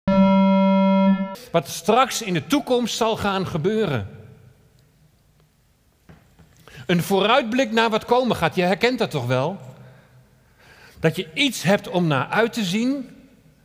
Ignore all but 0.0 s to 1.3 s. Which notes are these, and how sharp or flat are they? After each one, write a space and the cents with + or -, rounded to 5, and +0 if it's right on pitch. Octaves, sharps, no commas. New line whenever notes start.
G3 -25